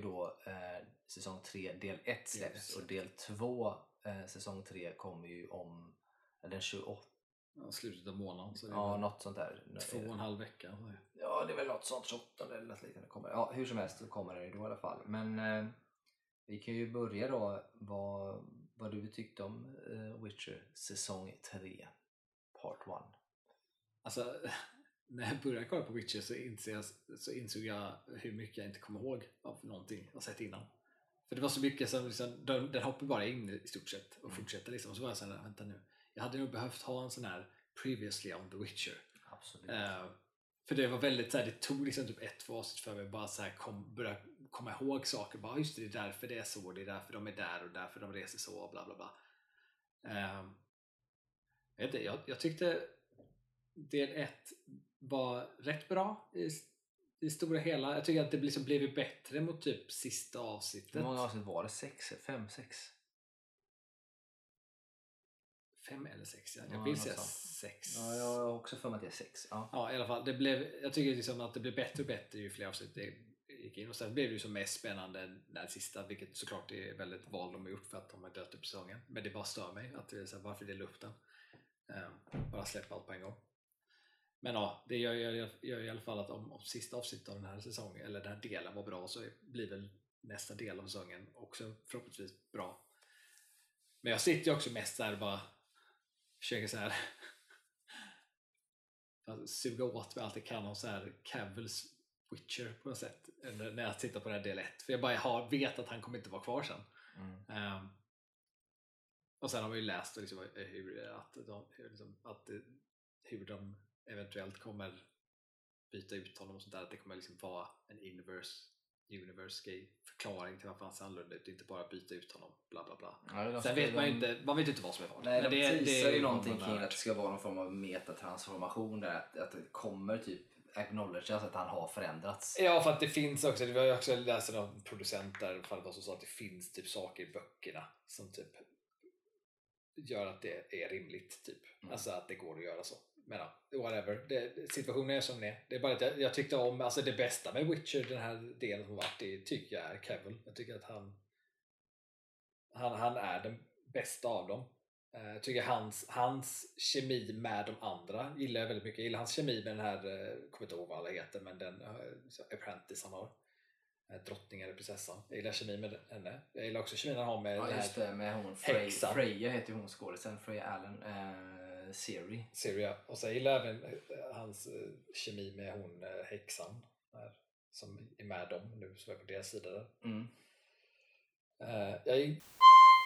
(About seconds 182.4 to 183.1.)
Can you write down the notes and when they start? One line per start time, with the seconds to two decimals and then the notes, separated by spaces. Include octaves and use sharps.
182.63 C6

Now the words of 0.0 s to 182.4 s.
då eh, säsong 3 del 1 släppts och del 2 eh, säsong 3 kommer ju om den 28, Ja, slutet av månaden. Så ja något sånt där. två och en halv vecka. Ja, det är väl något sånt, 28 eller något liknande kommer. Ja, hur som helst så kommer den ju då i alla fall. Men eh, vi kan ju börja då vad, vad du tyckte om eh, Witcher säsong 3, part 1. Alltså, när jag började kolla på Witcher så, jag, så insåg jag hur mycket jag inte kommer ihåg av någonting jag sett innan. För det var så mycket som liksom, den, den hoppar bara in i stort sett och Mm. fortsätter liksom. Och så var jag såhär, vänta nu. Jag hade nog behövt ha en sån här previously on the Witcher. Absolut. Eh, för det var väldigt såhär, det tog liksom typ ett, två avsnitt för mig att bara såhär kom, börja komma ihåg saker. Bara just det, det är därför det är så, det är därför de är där och därför de reser så och bla bla bla. Eh, jag, jag, jag tyckte del ett var rätt bra i, i stora hela. Jag tycker att det liksom blev bättre mot typ sista avsnittet. Hur många avsnitt var det? Sex? Fem? Sex? Fem eller sex, ja. Ja, jag vill säga sex. Ja, jag har också för mig att det är sex. Ja. Ja, i alla fall. Det blev, jag tycker liksom att det blev bättre och bättre ju fler avsnitt det gick in. Och sen blev det ju som mest spännande när sista, vilket såklart är väldigt val de har gjort för att de har dött upp säsongen. Men det bara stör mig att det är så här, varför dela upp den? Ehm, bara släppa allt på en gång. Men ja, det gör, gör, gör i alla fall att om, om sista avsnittet av den här säsongen, eller den här delen var bra så blir väl nästa del av säsongen också förhoppningsvis bra. Men jag sitter ju också mest där bara försöker så här suga åt mig allt jag kan om så här Cavills Witcher på något sätt när jag tittar på den här del 1 för jag bara har, vet att han kommer inte vara kvar sen Mm. Ehm, och sen har vi ju läst liksom, hur, att, de, hur, liksom, att det, hur de eventuellt kommer byta ut honom och sånt där att det kommer liksom vara en inverse universe grej förklaring till varför han ser annorlunda ut inte bara byta ut honom bla bla bla Ja, sen vet man ju de- inte, man vet inte vad som är vad Nej, Men de det- teasar ju någonting kring har att det ska vara någon form av metatransformation där. Att, att det kommer typ acknowledgas att han har förändrats. Ja, för att det finns också, det var ju också läst av producenter för det var som sa att det finns typ saker i böckerna som typ gör att det är rimligt typ. Mm. Alltså att det går att göra så. Men ja, whatever. Det, situationen är som den är. Det är bara att jag, jag tyckte om, alltså det bästa med Witcher, den här delen som varit, det tycker jag är Cavill. Jag tycker att han han, han är den bästa av dem. Eh, Jag tycker hans, hans kemi med de andra gillar jag väldigt mycket. Jag gillar hans kemi med den här, eh, kommer inte ihåg vad alla heter, men den uh, apprentice han har. Eh, Drottningen eller prinsessan. Jag gillar kemi med henne. Jag gillar också kemin han har med Ja den just här det, med hon häxan. Freja heter hon skådisen, Freja Allen, eh, Siri. Syria. Och så gillar jag även eh, hans eh, kemi med hon eh, häxan. Här, som är med dem nu, som är på deras sida där. Mm. Eh, jag,